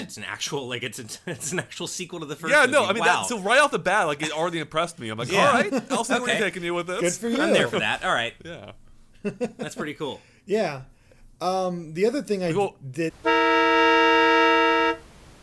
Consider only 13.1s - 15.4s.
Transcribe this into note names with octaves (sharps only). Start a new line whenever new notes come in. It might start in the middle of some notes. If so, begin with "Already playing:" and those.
E4 A#4